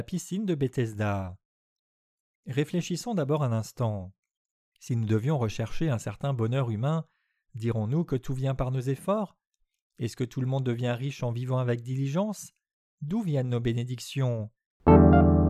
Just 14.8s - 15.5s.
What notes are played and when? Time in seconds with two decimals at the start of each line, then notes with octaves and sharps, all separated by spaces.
14.87 E2 D3 G3 A4
15.13 F5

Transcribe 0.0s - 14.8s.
piscine de Bethesda. Réfléchissons d'abord un instant. Si nous devions rechercher un certain bonheur humain, dirons-nous que tout vient par nos efforts? Est-ce que tout le monde devient riche en vivant avec diligence? D'où viennent nos bénédictions?